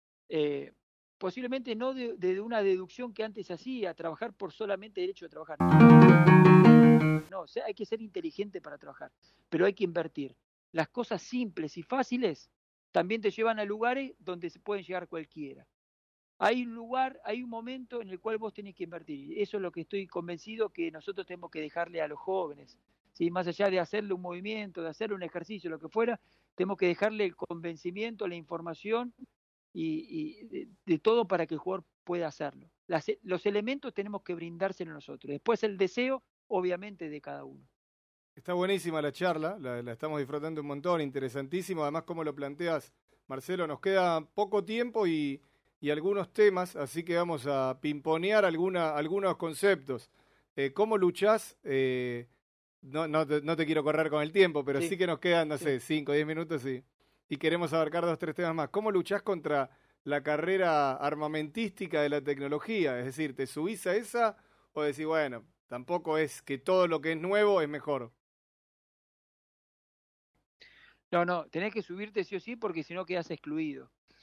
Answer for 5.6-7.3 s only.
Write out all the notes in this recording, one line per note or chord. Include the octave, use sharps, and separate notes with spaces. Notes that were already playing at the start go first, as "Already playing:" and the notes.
Already playing: F2
D#3
A#3
D#3
F#3
D#3 F3
D#3 F#3
D#3 F#3
D#3 A#3
D#3
D#3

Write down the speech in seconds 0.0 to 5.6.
Eh, posiblemente no de, de, una deducción que antes hacía, trabajar por solamente derecho de trabajar.